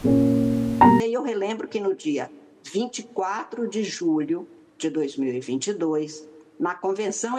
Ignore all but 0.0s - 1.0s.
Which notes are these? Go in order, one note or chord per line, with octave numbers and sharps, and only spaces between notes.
A#2 A#3 C#4
B2 G3 A#3 A#5